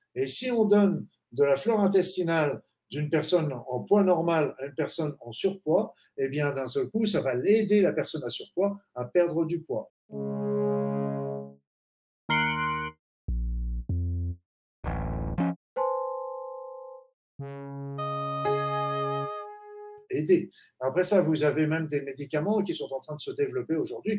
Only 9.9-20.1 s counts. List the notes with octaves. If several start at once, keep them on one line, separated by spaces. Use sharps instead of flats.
C#3 G#3
D#2 A#4 C6 F#6 C#7 D7
A#1
F2
D1 A1
F3 C#4
B4 C5 G#5 A5 C6
C#3
D#5
G#4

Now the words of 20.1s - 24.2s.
Aider. Après ça, vous avez même des médicaments qui sont en train de se développer aujourd'hui,